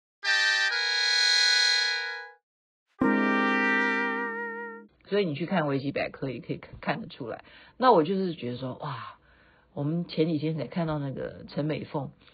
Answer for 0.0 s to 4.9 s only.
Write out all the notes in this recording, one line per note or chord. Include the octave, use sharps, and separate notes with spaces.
G4 D#5 G5 A5
A#4 B4 F#5 G#5
G#3 C4 D4 E4 G4 A#4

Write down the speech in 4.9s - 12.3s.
所以你去看维基百科也可以看得出来。那我就是觉得说，哇，我们前几天才看到那个陈美凤